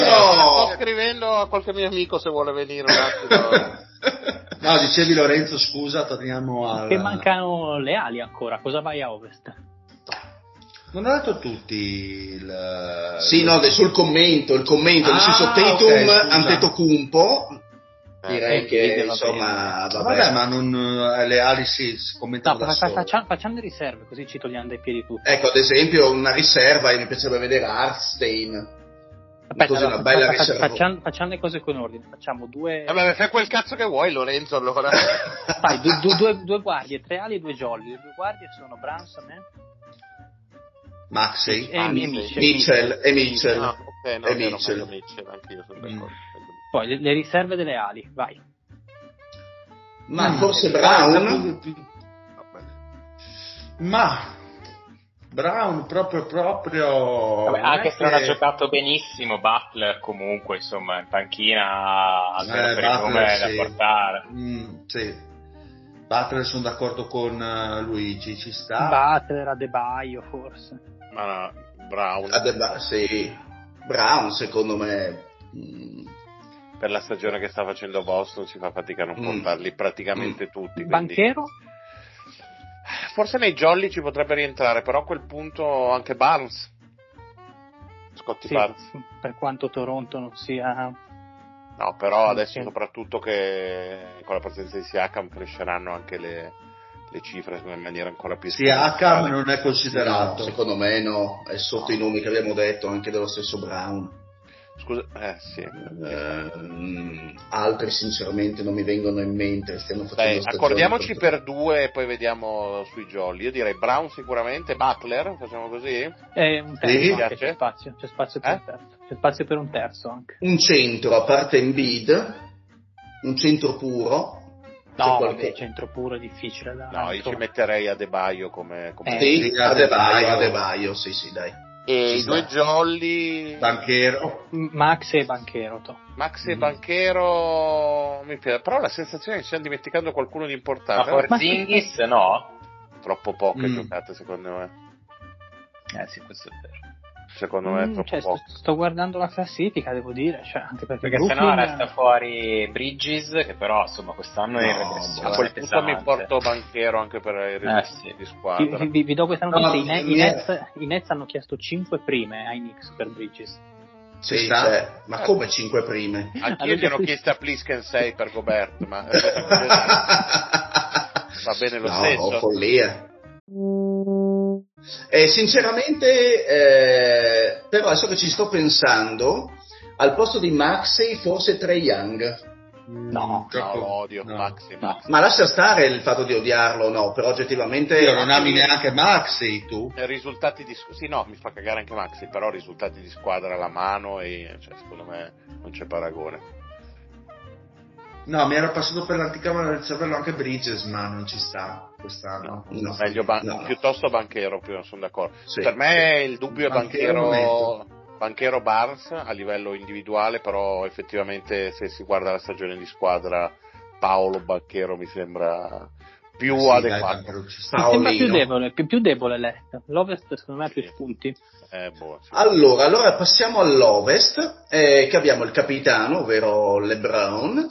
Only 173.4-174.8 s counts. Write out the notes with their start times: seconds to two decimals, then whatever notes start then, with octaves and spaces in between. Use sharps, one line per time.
173.51 G3
174.05 G3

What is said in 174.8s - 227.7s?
Eh, sinceramente, eh, però adesso che ci sto pensando, al posto di Maxey forse Trey Young. No, No, lo odio, no. Maxi, Maxi. Ma lascia stare il fatto di odiarlo, no, però oggettivamente... Io non ami neanche Maxi, tu? Eh, Risultati di sì, no, mi fa cagare anche Maxi, però risultati di squadra alla mano e cioè, secondo me non c'è paragone. No, mi era passato per l'anticamera del cervello anche Bridges, ma non ci sta quest'anno. No. Meglio ban- no. piuttosto banchero, più sono d'accordo. Sì. Per me il dubbio è Banchero banchero, banchero Barnes a livello individuale, però effettivamente se si guarda la stagione di squadra Paolo Banchero mi sembra più Sì, dai, adeguato. Sta. mi sembra più debole, più, più debole l'Est. L'Ovest secondo me ha più Sì. spunti. Eh, boh, sì. Allora, allora passiamo all'Ovest, eh, che abbiamo il capitano, ovvero LeBron.